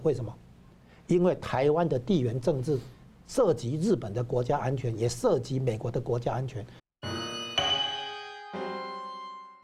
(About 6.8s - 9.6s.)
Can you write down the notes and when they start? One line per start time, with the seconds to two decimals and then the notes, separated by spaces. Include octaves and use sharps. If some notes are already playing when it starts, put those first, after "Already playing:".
7.03 B1 A#2 E3 D#6 F#6
7.58 G#4 C#5 F#5 G5 F#7
8.53 F#3 G3 C4 C6